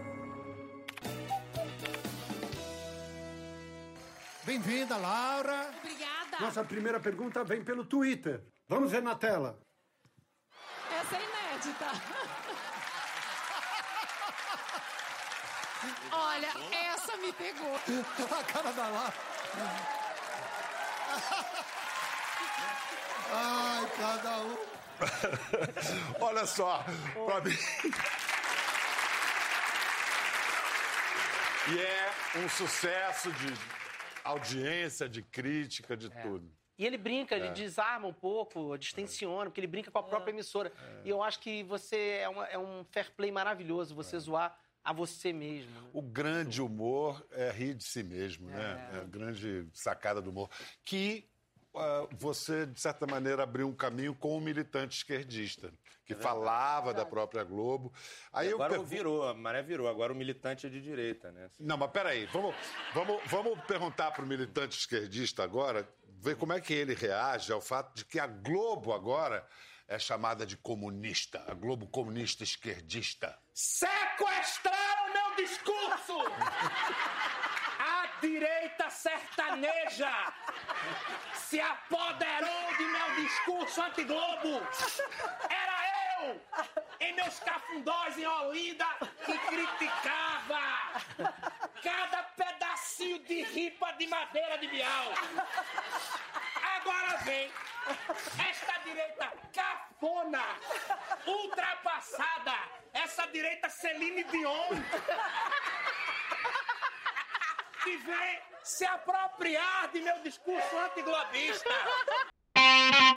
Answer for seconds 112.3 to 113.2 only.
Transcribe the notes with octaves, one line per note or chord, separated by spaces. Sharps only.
C4
C#4
C4